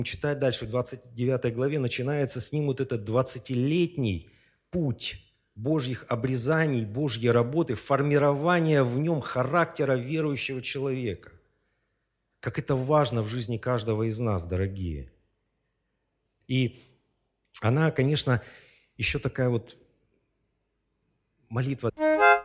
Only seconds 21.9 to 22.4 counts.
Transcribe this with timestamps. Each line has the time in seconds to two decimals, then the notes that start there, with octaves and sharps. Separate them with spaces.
22.00 D#4
22.18 G#4 C5 F5